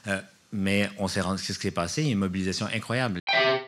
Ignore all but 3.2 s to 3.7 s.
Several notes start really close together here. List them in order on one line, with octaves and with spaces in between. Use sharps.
G5 E5 G4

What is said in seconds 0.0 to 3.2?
Mais on s'est rendu, qu'est-ce qui s'est passé? Il y a une mobilisation incroyable.